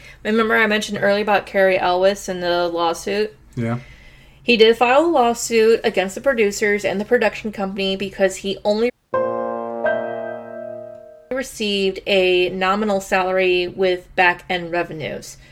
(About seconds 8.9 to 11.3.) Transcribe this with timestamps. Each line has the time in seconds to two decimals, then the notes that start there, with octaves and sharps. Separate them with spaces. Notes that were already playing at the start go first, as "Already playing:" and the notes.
9.14 A#2 C5
9.84 D#5 E5 G6